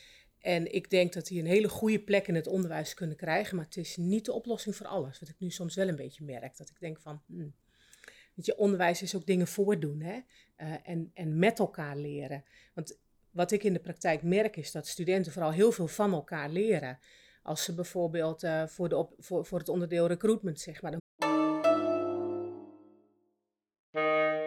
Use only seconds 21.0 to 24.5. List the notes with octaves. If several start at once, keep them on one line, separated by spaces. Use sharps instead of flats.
D#3 D#4 A4 D5
G#2 D4 F4 E5
D#3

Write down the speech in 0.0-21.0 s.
En ik denk dat die een hele goede plek in het onderwijs kunnen krijgen, maar het is niet de oplossing voor alles. Wat ik nu soms wel een beetje merk. Dat ik denk van, hmm, weet je, onderwijs is ook dingen voordoen hè? Uh, en, en met elkaar leren. Want wat ik in de praktijk merk is dat studenten vooral heel veel van elkaar leren. Als ze bijvoorbeeld uh, voor, de op, voor, voor het onderdeel recruitment, zeg maar, dan